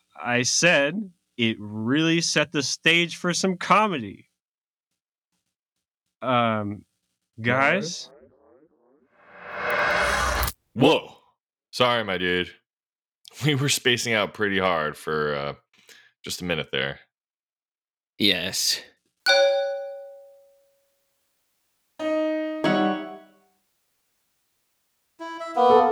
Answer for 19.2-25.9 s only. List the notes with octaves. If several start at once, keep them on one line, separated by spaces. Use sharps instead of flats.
C#5 G5 F#6
D#4
G3 D#4 C#5 E5 F#5
E4
E5
A#3 B3
A4